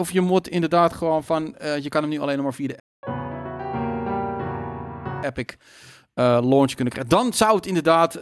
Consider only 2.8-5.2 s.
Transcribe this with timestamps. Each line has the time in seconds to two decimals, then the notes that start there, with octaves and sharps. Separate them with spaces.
3.03 C#5
3.07 E2 C#3 F#3 B3 B4
3.31 E4
3.45 F#4
3.59 G4
3.73 E2 C#3 F#3 A#3 A#4
4.06 G3 G4
4.39 E2 C#3 F#3 F#4
5.05 C#3 F#3 F#4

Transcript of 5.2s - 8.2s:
Epic eh, launch kunnen krijgen. Dan zou het inderdaad